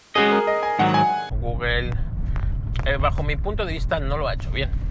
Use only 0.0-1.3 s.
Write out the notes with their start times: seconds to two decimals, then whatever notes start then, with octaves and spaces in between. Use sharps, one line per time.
0.15 G#3 C#4 F#4 G#4 D#5
0.32 A#4
0.47 D#5
0.63 G#5
0.79 G#2 D#3 F#3 F#5
0.94 G#5